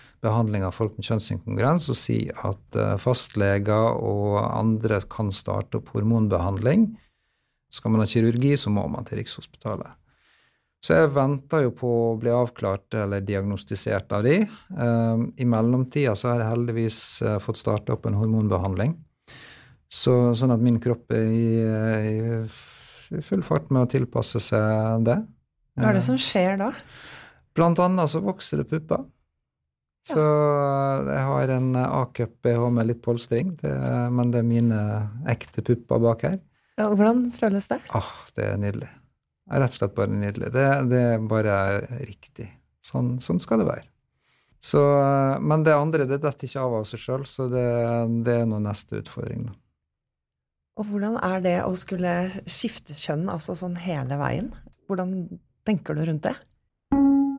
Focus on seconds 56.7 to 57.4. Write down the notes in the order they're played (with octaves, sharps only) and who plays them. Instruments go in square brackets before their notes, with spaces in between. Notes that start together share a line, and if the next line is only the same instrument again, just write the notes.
[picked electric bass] C#4